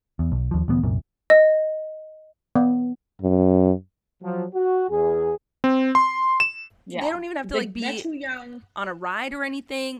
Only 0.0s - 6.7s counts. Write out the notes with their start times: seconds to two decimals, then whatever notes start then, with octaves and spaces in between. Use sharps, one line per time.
0.19 E2
0.32 B1
0.51 D#2 F3
0.68 D2 A#2 E3 B3
0.83 C2 F#2 A#2
1.30 D#5
2.56 B3
3.22 F#2
4.23 F3 F#3
4.54 F#4
4.90 E2 G#4
5.64 C4
5.95 C6
6.40 E7